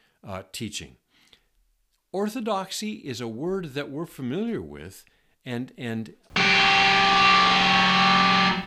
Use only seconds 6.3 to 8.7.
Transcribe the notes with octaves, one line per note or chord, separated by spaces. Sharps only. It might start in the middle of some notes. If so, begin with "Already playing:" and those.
F#3 G4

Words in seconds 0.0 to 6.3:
uh, teaching. Orthodoxy is a word that we're familiar with and, and